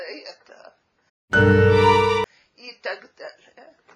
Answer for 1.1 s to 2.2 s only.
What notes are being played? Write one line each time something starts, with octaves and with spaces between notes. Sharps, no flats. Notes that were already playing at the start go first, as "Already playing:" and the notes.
B1 G2 A4 A#4 F#6
A#5 B5 D6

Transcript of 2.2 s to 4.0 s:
и так далее,